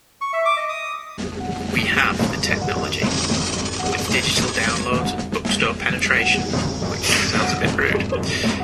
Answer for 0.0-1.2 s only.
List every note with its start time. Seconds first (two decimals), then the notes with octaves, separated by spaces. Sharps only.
0.21 C#6
0.33 E5
0.45 D6
0.57 D#5
0.69 D#6